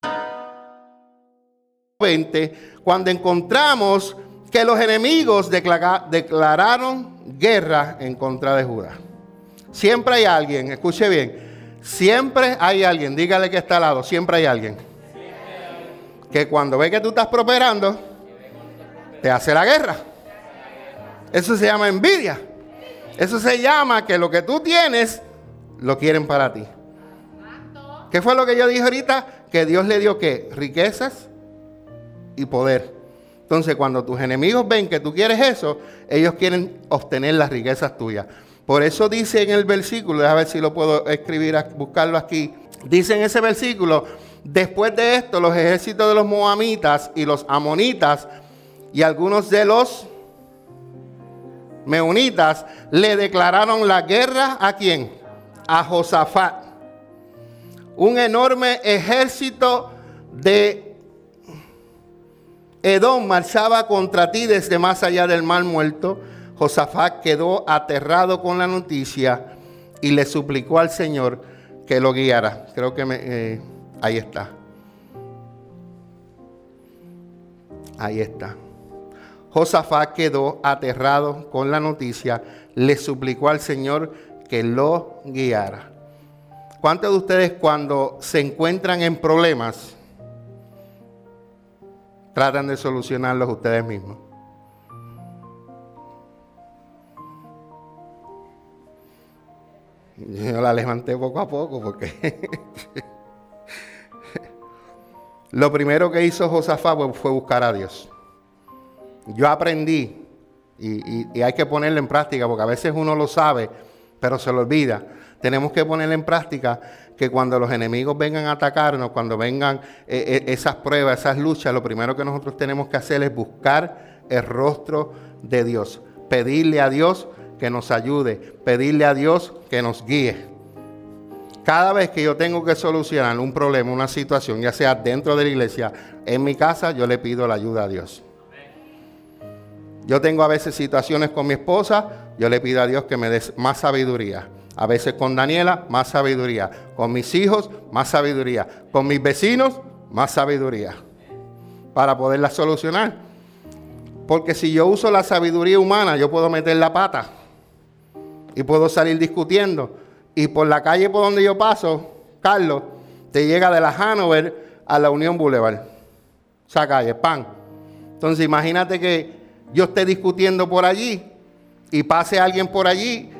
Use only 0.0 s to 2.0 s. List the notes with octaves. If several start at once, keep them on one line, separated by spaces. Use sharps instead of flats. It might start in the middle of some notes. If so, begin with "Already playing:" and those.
B3 D#4 F4 B4